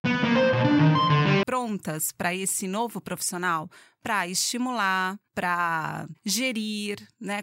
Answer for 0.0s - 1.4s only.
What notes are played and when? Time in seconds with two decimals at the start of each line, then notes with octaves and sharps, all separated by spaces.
0.05 B3
0.24 A#3
0.36 C5
0.53 B2
0.64 D4
0.79 D#3
0.95 C6
1.10 D3
1.25 G3